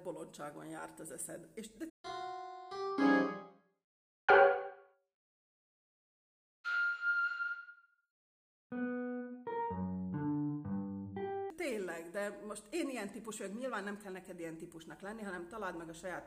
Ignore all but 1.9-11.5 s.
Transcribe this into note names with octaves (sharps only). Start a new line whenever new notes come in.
F4 F#4
G4
G#2 F3 G3 C#4 G#4 C5
G4 B4 C#5 F#5 G5 F6
F6
B3
A#4
F#2
D3
G2
G4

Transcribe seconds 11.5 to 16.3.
tényleg, de most én ilyen típus vagyok, nyilván nem kell neked ilyen típusnak lenni, hanem találd meg a saját